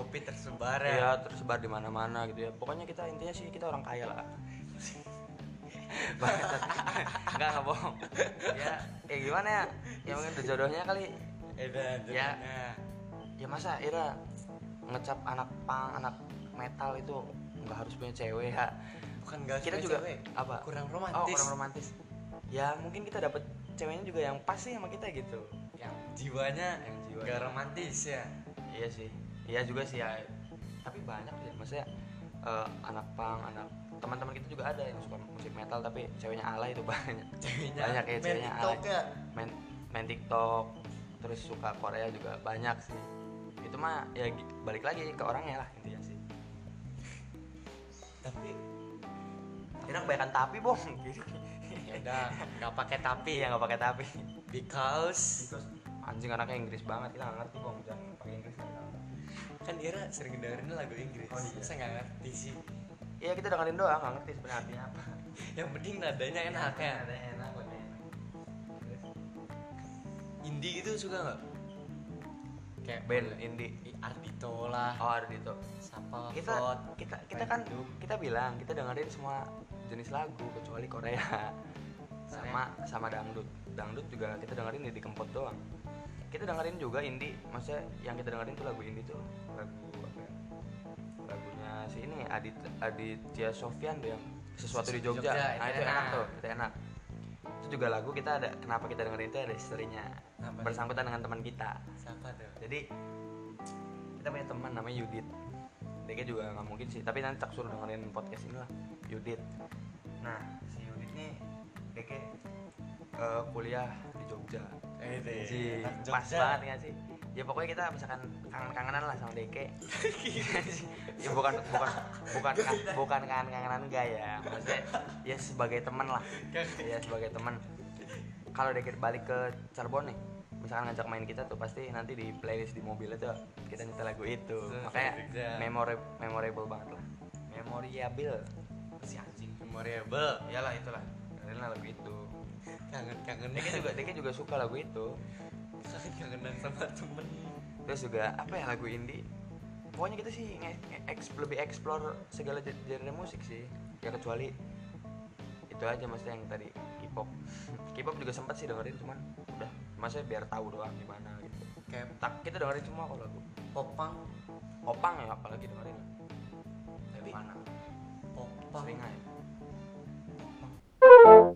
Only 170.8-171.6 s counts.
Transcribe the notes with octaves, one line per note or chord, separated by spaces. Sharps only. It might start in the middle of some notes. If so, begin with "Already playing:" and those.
C5
B4
A#4
F2 A3 A4